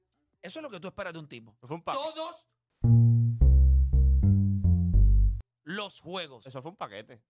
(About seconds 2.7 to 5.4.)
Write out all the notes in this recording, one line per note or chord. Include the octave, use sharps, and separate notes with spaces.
A#2
C2
C2
G2
F2
G1